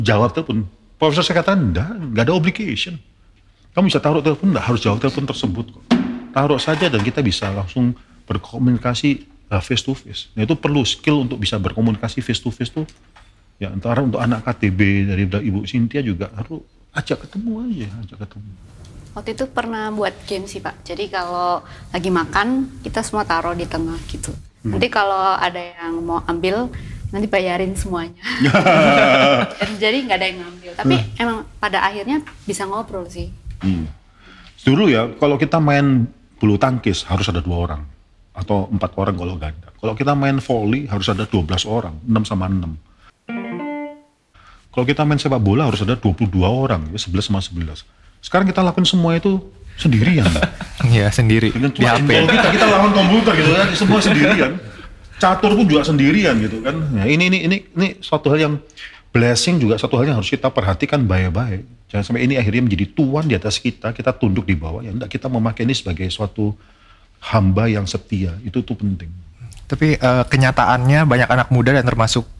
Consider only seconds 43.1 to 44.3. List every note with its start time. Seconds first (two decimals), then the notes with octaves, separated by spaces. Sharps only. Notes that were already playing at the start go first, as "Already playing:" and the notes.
43.29 A#3
43.37 G3
43.44 A#3
43.52 F3
43.59 D4